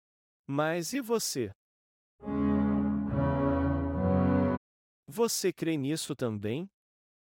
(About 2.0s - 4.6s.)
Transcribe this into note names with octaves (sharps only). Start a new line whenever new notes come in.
E2 C#3 G#3 C#4
E2 C#3
F#2 C#3 F#3 B3